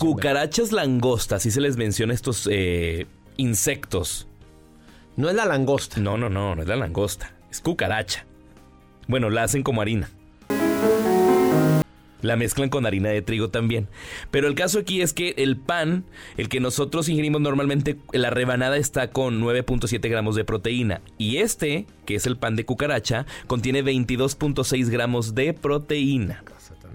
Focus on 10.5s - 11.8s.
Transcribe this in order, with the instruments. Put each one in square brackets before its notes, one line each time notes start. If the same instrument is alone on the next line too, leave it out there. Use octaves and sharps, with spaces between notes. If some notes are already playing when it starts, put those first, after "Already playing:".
Already playing: [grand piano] G#3 C#4
E4
A3
F#3
C4
D#3